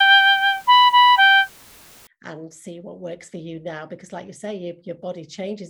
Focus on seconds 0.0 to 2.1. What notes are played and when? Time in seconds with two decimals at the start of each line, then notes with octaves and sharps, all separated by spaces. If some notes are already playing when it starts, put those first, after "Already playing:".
Already playing: G5
0.67 B5
0.92 B5
1.18 G5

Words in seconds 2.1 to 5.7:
and see what works for you now because like you say your, your body changes